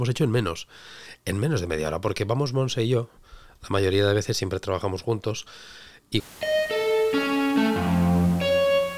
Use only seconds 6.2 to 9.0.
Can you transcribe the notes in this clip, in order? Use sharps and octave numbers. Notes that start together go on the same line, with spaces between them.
D#5
A4
C#4
A3
F2
C#5